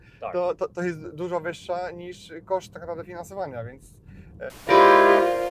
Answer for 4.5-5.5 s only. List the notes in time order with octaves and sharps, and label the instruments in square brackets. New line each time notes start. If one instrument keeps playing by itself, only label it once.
[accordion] G#3 E4 [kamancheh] F4 [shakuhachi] G4 [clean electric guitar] A#4 C5 D5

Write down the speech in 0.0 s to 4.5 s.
Tak. to, to, to jest dużo wyższa niż koszt tak naprawdę finansowania, więc